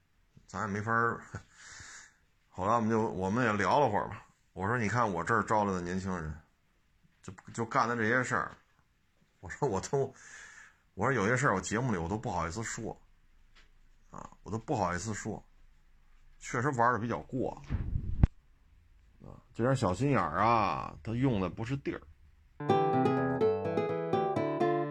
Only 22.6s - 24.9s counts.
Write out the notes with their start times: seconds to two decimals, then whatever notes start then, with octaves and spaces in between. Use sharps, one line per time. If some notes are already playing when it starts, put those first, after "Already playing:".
Already playing: D3
22.69 E3 G4
22.93 C3
23.05 G#4
23.17 E2
23.41 G2 A4
23.65 E3
23.77 G#4
23.89 E3
24.13 D2 G4
24.36 D3 E4
24.60 D3 F4